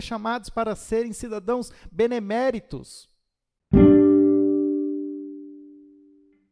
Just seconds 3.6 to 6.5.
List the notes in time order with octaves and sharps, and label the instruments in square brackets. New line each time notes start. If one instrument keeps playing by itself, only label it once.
[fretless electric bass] G3 A#3 D4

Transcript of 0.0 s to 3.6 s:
chamados para serem cidadãos beneméritos